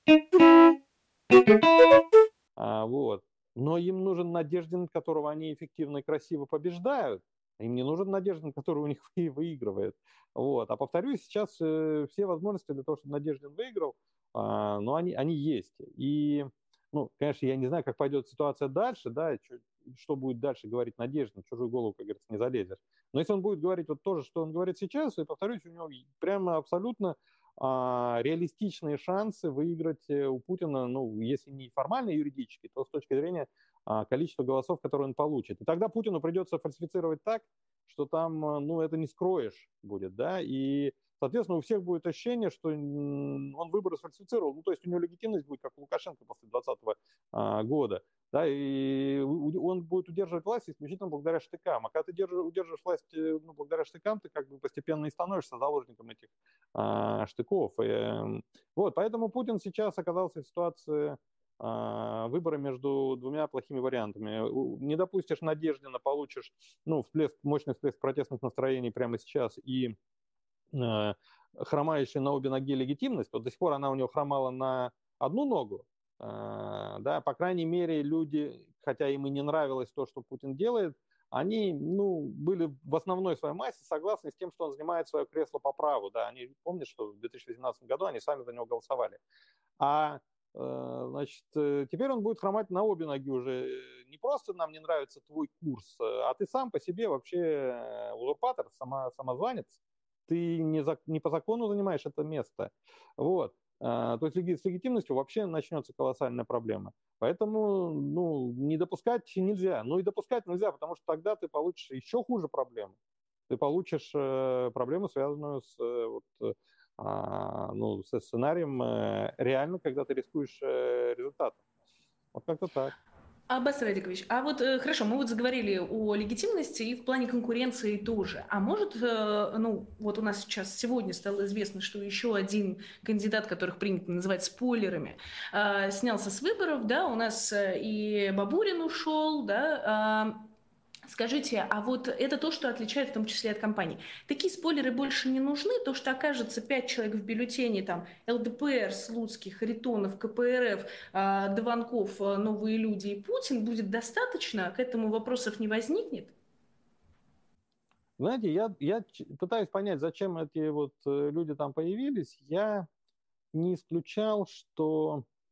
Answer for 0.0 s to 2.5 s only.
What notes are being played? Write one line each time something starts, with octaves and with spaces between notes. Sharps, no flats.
D#4
F#4
C#4 E4
B3 F#4
A3 G#4
E4
B4
C#5
A4